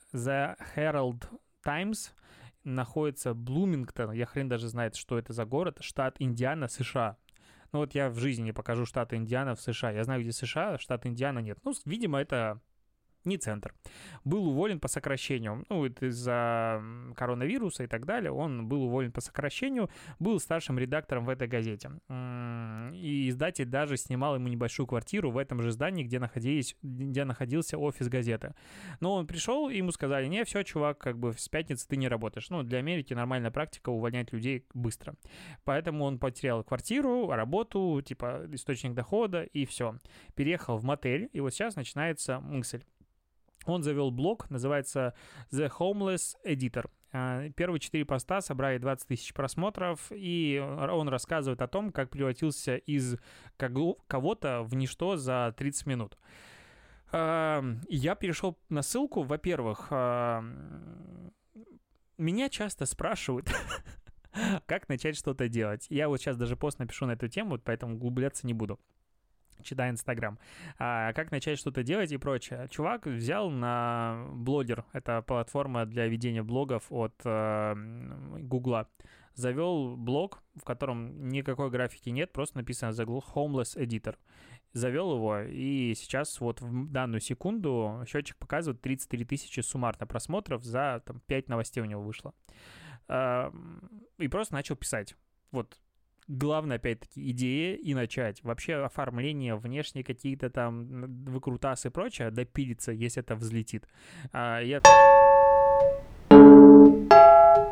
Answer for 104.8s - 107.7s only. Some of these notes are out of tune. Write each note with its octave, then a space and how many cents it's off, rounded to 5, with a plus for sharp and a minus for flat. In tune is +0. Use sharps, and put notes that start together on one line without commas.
C#5 +0 A5 +0
G#3 +0 C#4 +45 A4 -30
G#4 -45 E5 +40 G#5 +10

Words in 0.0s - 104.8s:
The Herald Times находится Блумингтон, я хрен даже знает, что это за город, штат Индиана, США. Ну вот я в жизни не покажу штат Индиана в США. Я знаю, где США, штат Индиана нет. Ну, видимо, это не центр. Был уволен по сокращению. Ну, из-за коронавируса и так далее. Он был уволен по сокращению, был старшим редактором в этой газете. И издатель даже снимал ему небольшую квартиру в этом же здании, где, находились, где находился офис газеты. Но он пришел, и ему сказали, не, все, чувак, как бы с пятницы ты не работаешь. Ну, для Америки нормальная практика увольнять людей быстро. Поэтому он потерял квартиру, работу, типа источник дохода, и все. Переехал в мотель, и вот сейчас начинается мысль. Он завел блог, называется The Homeless Editor. А, первые четыре поста собрали 20 тысяч просмотров, и он рассказывает о том, как превратился из кого-то в ничто за 30 минут. А, я перешел на ссылку. Во-первых, а, меня часто спрашивают, как начать что-то делать. Я вот сейчас даже пост напишу на эту тему, поэтому углубляться не буду читая Инстаграм. А, как начать что-то делать и прочее. Чувак взял на блогер, это платформа для ведения блогов от э, Гугла, завел блог, в котором никакой графики нет, просто написано The Homeless Editor. Завел его, и сейчас вот в данную секунду счетчик показывает 33 тысячи суммарно просмотров за там, 5 новостей у него вышло. А, и просто начал писать. Вот главное, опять-таки, идея и начать. Вообще оформление, внешние какие-то там выкрутасы и прочее, допилиться, если это взлетит. А я